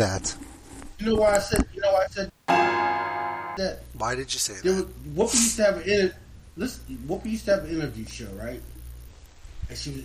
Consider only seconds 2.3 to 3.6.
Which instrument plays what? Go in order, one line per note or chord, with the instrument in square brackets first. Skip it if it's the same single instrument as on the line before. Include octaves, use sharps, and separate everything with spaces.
[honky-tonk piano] G#1 F#2 F4 G#5 E7